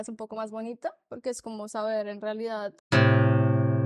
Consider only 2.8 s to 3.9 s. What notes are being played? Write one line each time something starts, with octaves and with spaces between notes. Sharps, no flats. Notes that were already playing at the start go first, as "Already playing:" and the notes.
A2 C3